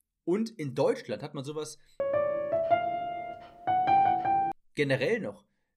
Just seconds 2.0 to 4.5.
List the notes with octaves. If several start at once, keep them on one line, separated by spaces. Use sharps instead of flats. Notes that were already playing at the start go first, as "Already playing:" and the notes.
Already playing: C#5
D5
E5
F5
F#5
G5
F#5
G5